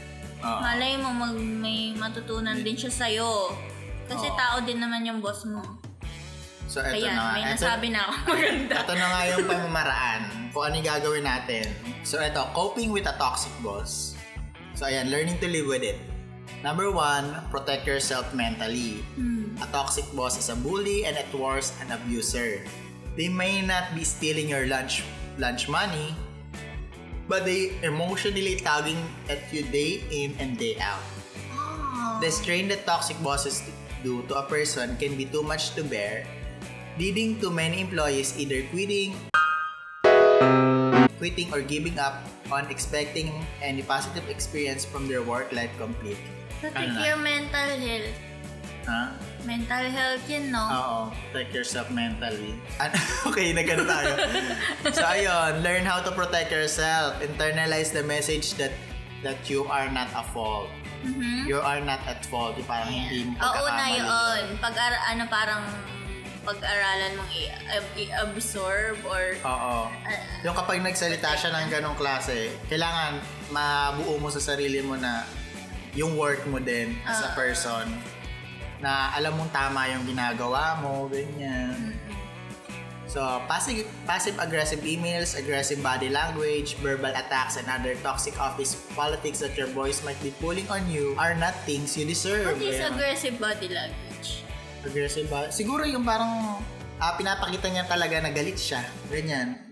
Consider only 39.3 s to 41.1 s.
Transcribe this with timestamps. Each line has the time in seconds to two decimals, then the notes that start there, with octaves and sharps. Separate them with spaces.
39.34 D#6 F6 G6
40.04 F#4 G#4 B4 D#5 E5
40.41 C3 E6
40.92 C3 B3 C4 F#4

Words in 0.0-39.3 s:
Oo. Malay mo mag, may matutunan din siya sa'yo. Kasi Oo. tao din naman yung boss mo. So, eto Ayan, na. may Eto- nasabi na ako maganda. Ito na nga yung pamamaraan kung ano yung gagawin natin. So, ito, coping with a toxic boss. So, ayan, learning to live with it. Number one, protect yourself mentally. Hmm. A toxic boss is a bully and at worst, an abuser. They may not be stealing your lunch lunch money, but they emotionally tugging at you day in and day out. Oh. The strain that toxic bosses do to a person can be too much to bear, leading to many employees either quitting,